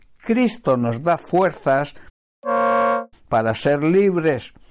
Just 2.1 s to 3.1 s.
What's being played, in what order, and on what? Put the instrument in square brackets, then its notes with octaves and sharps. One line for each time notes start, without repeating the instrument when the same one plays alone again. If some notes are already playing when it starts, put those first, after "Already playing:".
[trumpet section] A#3 C5 C#5